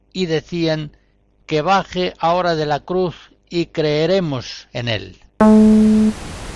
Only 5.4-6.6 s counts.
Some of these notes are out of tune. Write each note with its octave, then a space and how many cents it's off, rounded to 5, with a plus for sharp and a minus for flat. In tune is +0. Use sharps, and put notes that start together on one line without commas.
A3 -35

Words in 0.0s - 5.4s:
y decían que baje ahora de la cruz y creeremos en él.